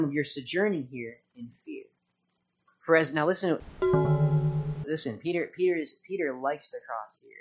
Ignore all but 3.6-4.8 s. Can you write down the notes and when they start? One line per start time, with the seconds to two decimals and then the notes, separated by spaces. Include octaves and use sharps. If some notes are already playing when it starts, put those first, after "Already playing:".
3.82 F#4
3.93 D#3
4.05 D3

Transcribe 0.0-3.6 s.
of your sojourning here in fear. For as now listen,